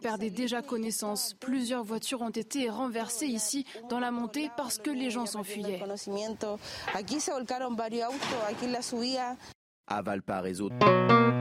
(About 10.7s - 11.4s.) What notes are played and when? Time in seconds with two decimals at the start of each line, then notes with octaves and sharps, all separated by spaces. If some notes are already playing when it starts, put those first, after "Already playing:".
Already playing: B2
10.81 G#3
10.86 F#3
11.09 A#3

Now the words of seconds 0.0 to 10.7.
perdaient déjà connaissance. Plusieurs voitures ont été renversées ici dans la montée parce que les gens s'enfuyaient. À Valparaiso,